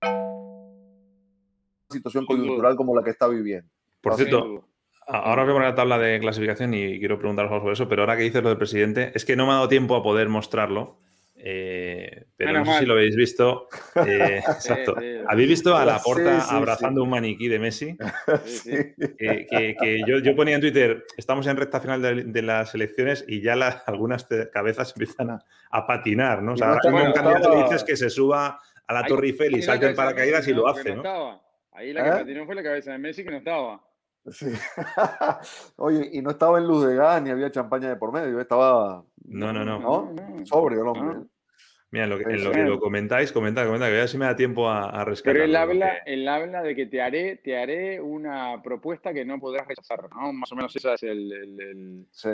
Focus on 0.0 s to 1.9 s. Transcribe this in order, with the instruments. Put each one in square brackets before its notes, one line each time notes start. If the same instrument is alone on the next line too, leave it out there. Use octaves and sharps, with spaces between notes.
[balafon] G3 B4 E5 G5 A5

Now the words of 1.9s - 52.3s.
situación coyuntural como la que está viviendo. Por cierto, ahora voy a poner la tabla de clasificación y quiero preguntaros sobre eso, pero ahora que dices lo del presidente, es que no me ha dado tiempo a poder mostrarlo. Eh, pero no sé si lo habéis visto. Eh, exacto. ¿Habéis visto a la porta abrazando un maniquí de Messi? que, yo, ponía en Twitter, estamos en recta final de, las elecciones y ya algunas cabezas empiezan a, patinar, ¿no? O sea, ahora un candidato le dices que se suba a la Torre Eiffel y salte en paracaídas y lo hace, ¿no? Ahí la que ¿Eh? patinó fue la cabeza de Messi que no estaba. Sí. Oye, y no estaba en luz de gas ni había champaña de por medio, estaba. No, no, no. Sobrio el hombre. Mira, en lo, que, en lo que lo comentáis, comentad, comentad, que a ver si me da tiempo a, a rescatar. Pero él habla, él habla de que te haré, te haré una propuesta que no podrás rechazar, ¿no? Más o menos ese es el, el, el, sí.